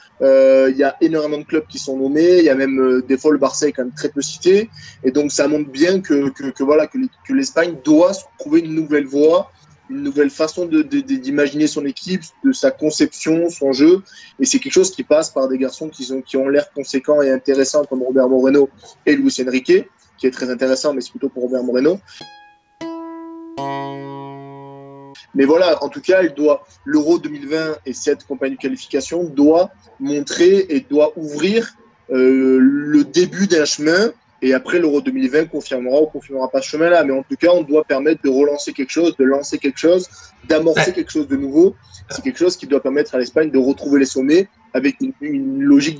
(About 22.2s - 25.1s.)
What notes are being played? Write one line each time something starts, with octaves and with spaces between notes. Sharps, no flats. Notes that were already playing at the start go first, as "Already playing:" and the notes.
G#5
E4
C#3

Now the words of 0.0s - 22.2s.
euh, il y a énormément de clubs qui sont nommés. Il y a même euh, des fois le Barça est quand même très peu cité. Et donc ça montre bien que voilà que l'Espagne doit trouver une nouvelle voie une nouvelle façon d'imaginer de, son équipe, de sa conception, son jeu. Et c'est quelque chose qui passe par des garçons qui, ont, qui ont l'air conséquents et intéressants comme Robert Moreno et Luis Enrique, qui est très intéressant, mais c'est plutôt pour Robert Moreno.